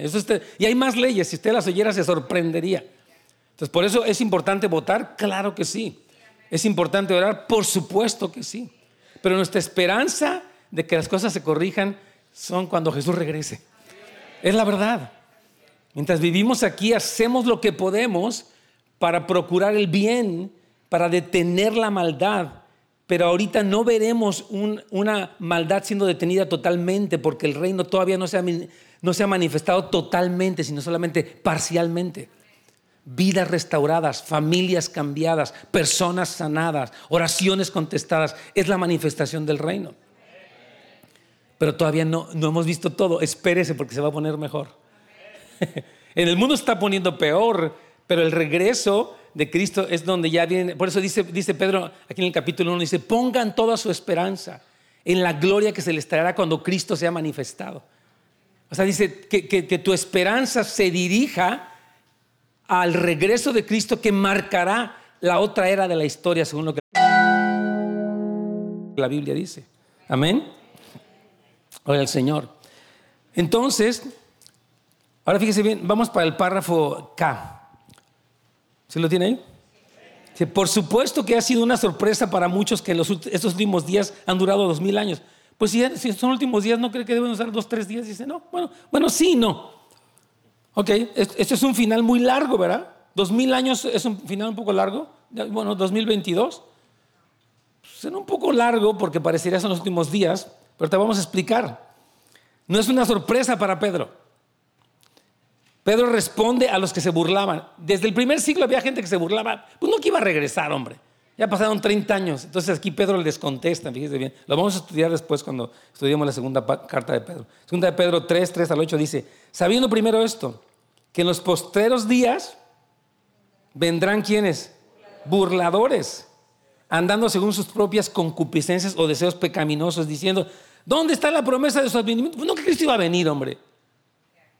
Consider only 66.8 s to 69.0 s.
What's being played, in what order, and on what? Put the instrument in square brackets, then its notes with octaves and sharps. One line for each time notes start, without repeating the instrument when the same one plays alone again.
[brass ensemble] F3 G#3 [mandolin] F#5 G5 B5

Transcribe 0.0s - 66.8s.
Eso y hay más leyes. Si usted las oyera, se sorprendería. Entonces, por eso es importante votar. Claro que sí. ¿Es importante orar? Por supuesto que sí. Pero nuestra esperanza de que las cosas se corrijan son cuando Jesús regrese. Es la verdad. Mientras vivimos aquí, hacemos lo que podemos para procurar el bien, para detener la maldad. Pero ahorita no veremos una maldad siendo detenida totalmente porque el reino todavía no se, ha, no se ha manifestado totalmente, sino solamente parcialmente vidas restauradas, familias cambiadas, personas sanadas, oraciones contestadas. Es la manifestación del reino. Pero todavía no, no hemos visto todo. Espérese porque se va a poner mejor. en el mundo está poniendo peor, pero el regreso de Cristo es donde ya viene. Por eso dice, Pedro aquí en el capítulo 1, dice, pongan toda su esperanza en la gloria que se les traerá cuando Cristo sea manifestado. O sea, dice que, que tu esperanza se dirija al regreso de Cristo que marcará la otra era de la historia, según lo que